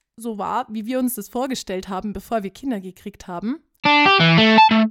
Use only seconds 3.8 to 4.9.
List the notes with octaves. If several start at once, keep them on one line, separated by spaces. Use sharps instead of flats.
D4
G4
E3
A3
A5
A3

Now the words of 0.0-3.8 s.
so war, wie wir uns das vorgestellt haben, bevor wir Kinder gekriegt haben.